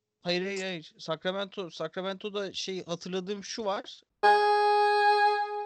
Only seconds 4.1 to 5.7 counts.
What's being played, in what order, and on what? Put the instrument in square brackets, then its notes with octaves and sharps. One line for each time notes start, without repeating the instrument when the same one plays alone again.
[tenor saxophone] G#4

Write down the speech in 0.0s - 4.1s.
Hayır hayır hayır. Sacramento, Sacramento'da şey hatırladığım şu var.